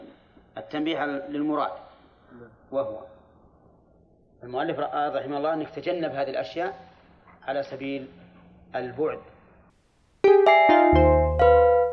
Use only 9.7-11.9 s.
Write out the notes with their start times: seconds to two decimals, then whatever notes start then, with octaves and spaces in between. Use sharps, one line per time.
10.24 G4 G#4
10.46 D5 E5 G#5 C7
10.69 D#4 F4
10.92 D#2 C5
11.39 B4 F5